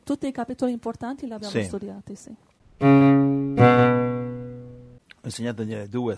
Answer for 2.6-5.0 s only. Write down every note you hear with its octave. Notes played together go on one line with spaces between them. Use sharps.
C#3
B2